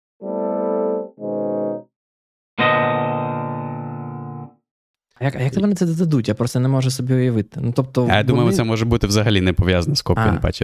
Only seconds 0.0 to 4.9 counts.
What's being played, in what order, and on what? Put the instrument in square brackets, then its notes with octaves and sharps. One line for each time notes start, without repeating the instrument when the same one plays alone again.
[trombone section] G3 A3 B3 C4 E4 A4
B2 D#3 G#3 C4 C#4 D#4
[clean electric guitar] A#2 D3 B3 C5 D#5